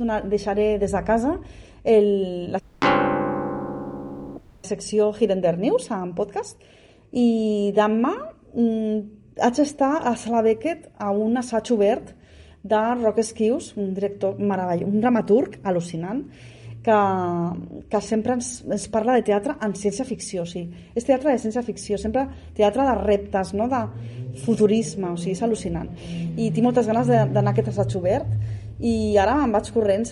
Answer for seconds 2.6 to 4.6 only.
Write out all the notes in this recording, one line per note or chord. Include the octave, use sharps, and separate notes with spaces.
C#2 G2 C4 C#4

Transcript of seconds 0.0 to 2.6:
donar, deixaré des de casa el, la